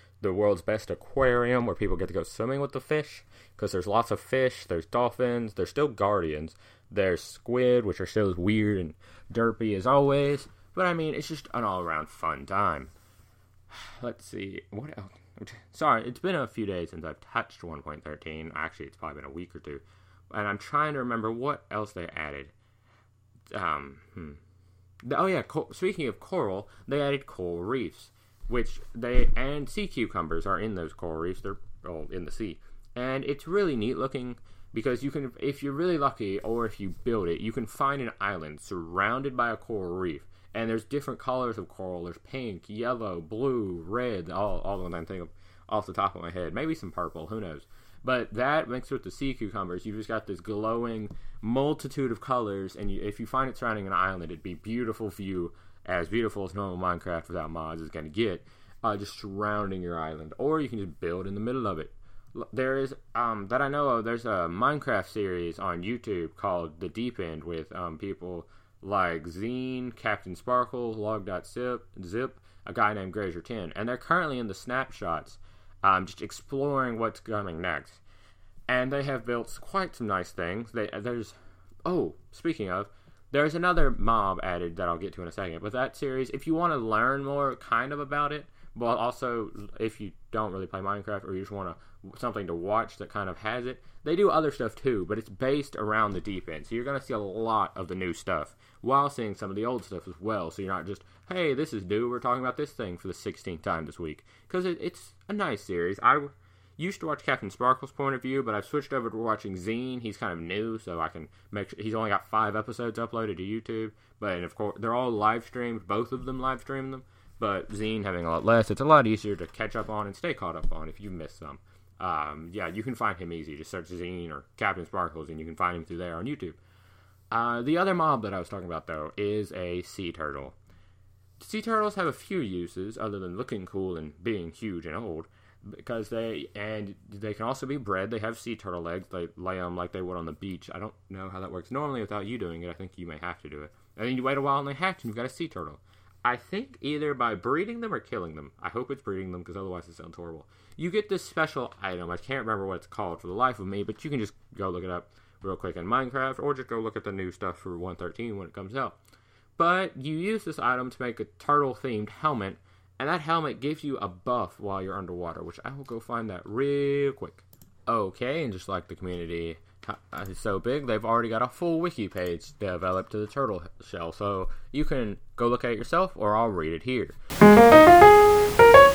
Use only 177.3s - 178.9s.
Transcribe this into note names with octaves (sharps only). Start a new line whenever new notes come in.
G#3
A#3
D#4
F4
G#4
A#4
C#5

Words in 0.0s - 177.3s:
the world's best aquarium where people get to go swimming with the fish because there's lots of fish. There's dolphins. There's still guardians. There's squid, which are still as weird and derpy as always. But I mean, it's just an all around fun time. Let's see. What else? Sorry, it's been a few days since I've touched 1.13. Actually, it's probably been a week or two. And I'm trying to remember what else they added. Um, hmm. Oh, yeah. speaking of coral, they added coral reefs which they and sea cucumbers are in those coral reefs. They're all in the sea, and it's really neat looking because you can, if you're really lucky, or if you build it, you can find an island surrounded by a coral reef, and there's different colors of coral. There's pink, yellow, blue, red, all all of them. I think off the top of my head, maybe some purple. Who knows? But that mixed with the sea cucumbers, you've just got this glowing multitude of colors, and you, if you find it surrounding an island, it'd be beautiful view as beautiful as normal Minecraft without mods is going to get, uh, just surrounding your island, or you can just build in the middle of it. There is um, that I know of. There's a Minecraft series on YouTube called The Deep End with um, people like Zine, Captain Sparkle, Log.zip, Zip, a guy named Grazer10, and they're currently in the snapshots, um, just exploring what's coming next. And they have built quite some nice things. They, there's oh, speaking of, there's another mob added that I'll get to in a second. But that series, if you want to learn more kind of about it, but also if you don't really play Minecraft or you just want to something to watch that kind of has it, they do other stuff too, but it's based around the deep end. So you're going to see a lot of the new stuff while seeing some of the old stuff as well. So you're not just, hey, this is new. We're talking about this thing for the 16th time this week because it, it's a nice series. I used to watch Captain Sparkle's point of view, but I've switched over to watching Zine. He's kind of new, so I can make sure he's only got five episodes uploaded to YouTube. But and of course, they're all live streamed. Both of them live stream them. But Zine having a lot less, it's a lot easier to catch up on and stay caught up on if you miss some. Um, yeah, you can find him easy. Just search Zine or Captain Sparkles, and you can find him through there on YouTube. Uh, the other mob that I was talking about, though, is a sea turtle. Sea turtles have a few uses other than looking cool and being huge and old because they and they can also be bred. They have sea turtle legs. They lay them like they would on the beach. I don't know how that works normally without you doing it. I think you may have to do it. And then you wait a while and they hatch, and you've got a sea turtle. I think either by breeding them or killing them. I hope it's breeding them because otherwise it sounds horrible. You get this special item. I can't remember what it's called for the life of me, but you can just go look it up real quick in Minecraft or just go look at the new stuff for 113 when it comes out. But you use this item to make a turtle themed helmet and that helmet gives you a buff while you're underwater, which I will go find that real quick. Okay, and just like the community uh, is so big, they've already got a full wiki page developed to the turtle shell, so you can go look at it yourself, or I'll read it here.